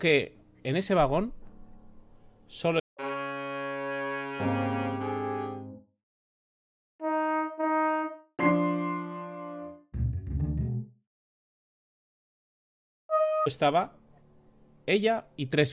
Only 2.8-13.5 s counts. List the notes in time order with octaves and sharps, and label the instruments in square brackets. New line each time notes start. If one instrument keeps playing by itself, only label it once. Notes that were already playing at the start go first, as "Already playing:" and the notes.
[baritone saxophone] C#3 [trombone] C#5
[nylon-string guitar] G#2 C4 [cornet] A#3 [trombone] G4
[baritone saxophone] D3 [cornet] G#4
[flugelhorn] D#4
D#4
[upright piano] F3 D4 C6 C7
[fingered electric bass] C#2 A#2
F#2
C#2 C#3
D2 D3 E3
B2 G#3
[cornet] D#5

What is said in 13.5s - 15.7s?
estaba ella y tres